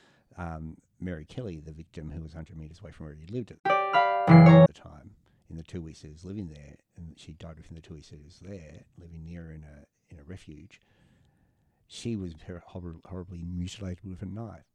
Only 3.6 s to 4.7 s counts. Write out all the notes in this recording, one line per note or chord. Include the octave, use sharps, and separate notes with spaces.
G4 D5
F5 B5 F6
F#1 E3 C7
C#5 A#5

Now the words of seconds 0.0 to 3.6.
um, Mary Kelly, the victim who was 100 metres away from where he lived at